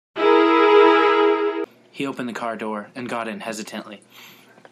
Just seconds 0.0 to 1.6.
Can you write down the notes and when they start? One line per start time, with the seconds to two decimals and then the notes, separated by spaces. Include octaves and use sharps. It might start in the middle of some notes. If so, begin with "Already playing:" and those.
0.17 E4 G#4 A#4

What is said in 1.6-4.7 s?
He opened the car door and got in hesitantly.